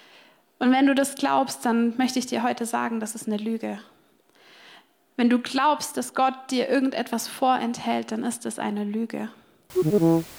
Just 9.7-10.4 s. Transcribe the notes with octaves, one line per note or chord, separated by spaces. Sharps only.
F#4
D#3
G#3
E3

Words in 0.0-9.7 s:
Und wenn du das glaubst, dann möchte ich dir heute sagen, das ist eine Lüge. Wenn du glaubst, dass Gott dir irgendetwas vorenthält, dann ist das eine Lüge.